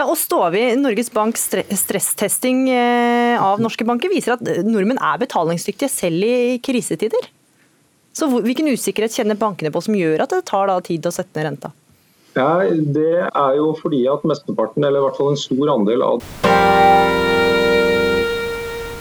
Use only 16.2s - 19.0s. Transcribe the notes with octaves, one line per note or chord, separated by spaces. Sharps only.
F2 G3 A#4 C5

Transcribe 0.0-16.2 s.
Ja, og står vi Norges Banks stresstesting eh, av norske banker viser at nordmenn er betalingsdyktige selv i krisetider? Så Hvilken usikkerhet kjenner bankene på som gjør at det tar tid å sette ned renta? Ja, det er jo fordi at mesteparten, eller i hvert fall en stor andel av